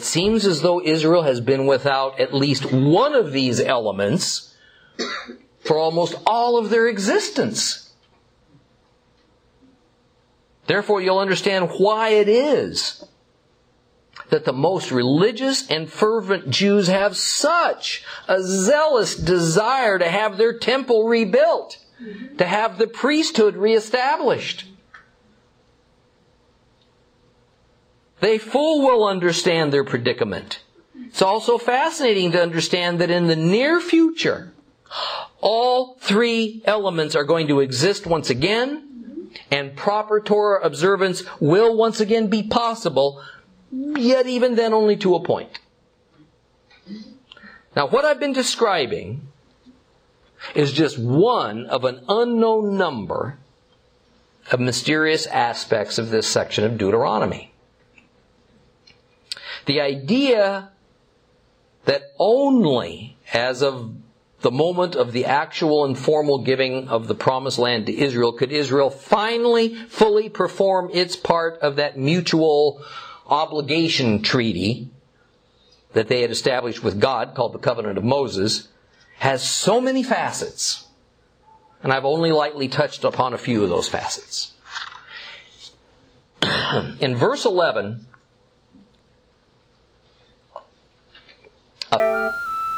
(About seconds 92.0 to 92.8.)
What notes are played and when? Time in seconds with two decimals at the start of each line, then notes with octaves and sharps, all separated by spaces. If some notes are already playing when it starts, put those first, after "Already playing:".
Already playing: A3 G4
92.13 F6
92.46 E6